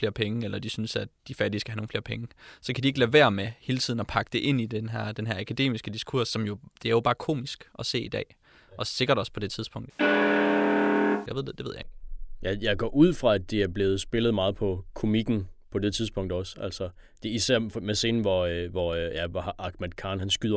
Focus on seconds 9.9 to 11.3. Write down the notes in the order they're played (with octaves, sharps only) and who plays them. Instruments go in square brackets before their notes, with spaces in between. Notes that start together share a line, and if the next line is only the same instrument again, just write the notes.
[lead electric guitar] G#3 D4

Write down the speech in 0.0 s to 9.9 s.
flere penge, eller de synes, at de fattige skal have nogle flere penge. Så kan de ikke lade være med hele tiden at pakke det ind i den her, den her akademiske diskurs, som jo, det er jo bare komisk at se i dag. Og sikkert også på det tidspunkt.